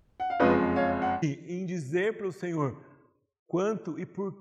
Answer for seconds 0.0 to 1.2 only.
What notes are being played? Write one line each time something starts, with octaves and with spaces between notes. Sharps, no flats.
F#5
F5
F#1 F2 F3 G#3 B4 D#5
C#5 F5
F#5